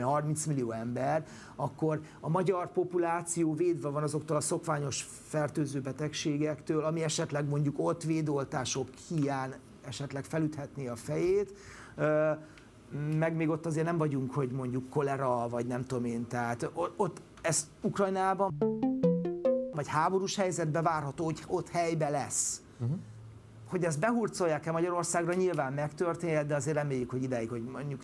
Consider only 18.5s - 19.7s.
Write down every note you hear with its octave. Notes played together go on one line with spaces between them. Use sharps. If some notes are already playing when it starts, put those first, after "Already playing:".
Already playing: D3
A3 A4
C4
F3 B4
F4
B3 C5